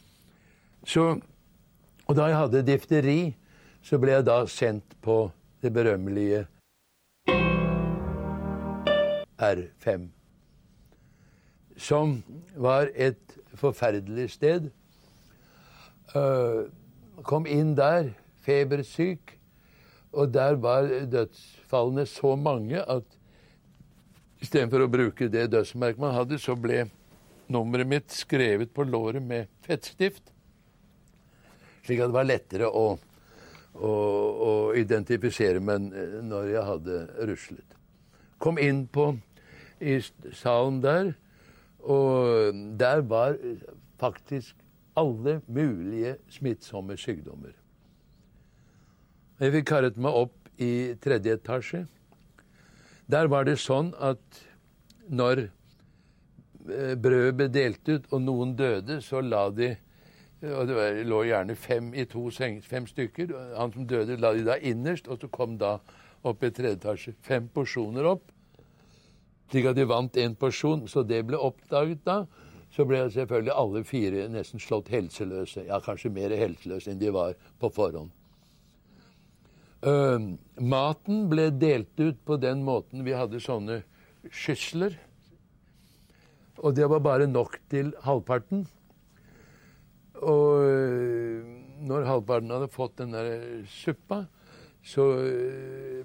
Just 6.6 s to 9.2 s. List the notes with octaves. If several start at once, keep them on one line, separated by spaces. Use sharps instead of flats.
B1 E3 G3 F#4 C5
D#2 D#3 G3
D5